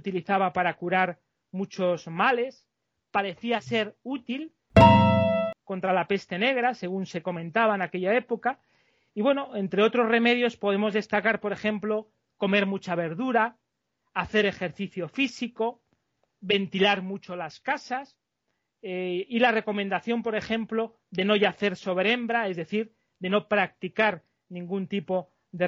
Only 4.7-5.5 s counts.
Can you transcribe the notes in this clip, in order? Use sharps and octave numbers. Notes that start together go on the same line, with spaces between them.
G2 B2 F#3 G#3 C#4 C5 E5 A#5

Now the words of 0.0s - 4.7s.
utilizaba para curar muchos males. Parecía ser útil